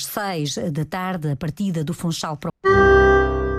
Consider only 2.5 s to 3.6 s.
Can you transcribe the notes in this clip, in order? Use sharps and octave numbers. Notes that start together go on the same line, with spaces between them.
C2 G2 G4